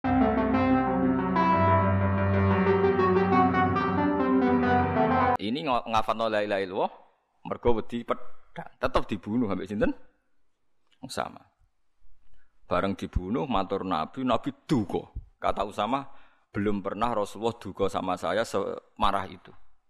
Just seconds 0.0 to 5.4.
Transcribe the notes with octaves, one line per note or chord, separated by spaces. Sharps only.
C2 C4
C2 A3
C3 A3
C2 C4
C3
F#3
C3
F#3
F#3 E4
G2
G2
G2
G2
G2
G2
F#3
F#3 G4
E2 G4
F#3 F#4
F#3 G4
C3 F#4
E1 F#4
E1
G4
F#3
G3 D4
G3
C4
G3
B3
E2
F#1 B3
E2
E2 A3
C4
B3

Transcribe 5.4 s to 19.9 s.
Ini ngafat la ilaha illallah, mergo wedi pedang, tetap dibunuh sampai sinten? Usama. Bareng dibunuh matur Nabi, Nabi duka. Kata Usama, belum pernah Rasulullah duka sama saya semarah itu.